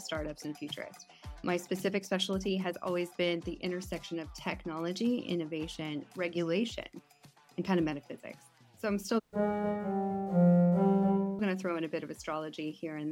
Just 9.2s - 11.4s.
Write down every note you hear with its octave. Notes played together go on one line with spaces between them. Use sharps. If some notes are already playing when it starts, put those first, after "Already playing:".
G#3
G3
F3
G3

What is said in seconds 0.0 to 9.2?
startups and futurist. My specific specialty has always been the intersection of technology, innovation, regulation, and kind of metaphysics. So I'm still